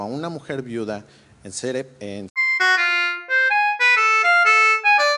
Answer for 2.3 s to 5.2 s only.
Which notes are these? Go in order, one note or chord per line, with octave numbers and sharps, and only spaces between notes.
C6
F#4
F4
C5
G#5
B4
A4
F5
A4
G#5
D5